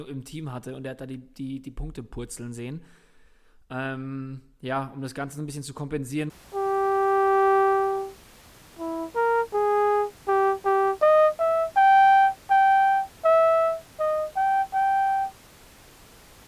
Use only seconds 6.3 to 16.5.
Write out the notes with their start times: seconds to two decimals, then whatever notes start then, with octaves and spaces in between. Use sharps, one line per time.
6.55 G4
8.79 E4
9.16 A#4
9.53 G#4
10.28 G4
10.65 G4
11.02 D#5
11.39 E5
11.77 G5
12.50 G5
13.24 E5
14.00 D#5
14.36 G5
14.74 G5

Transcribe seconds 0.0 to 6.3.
im Team hatte und er hat da die, die, die Punkte purzeln sehen. Ähm, ja, um das Ganze ein bisschen zu kompensieren,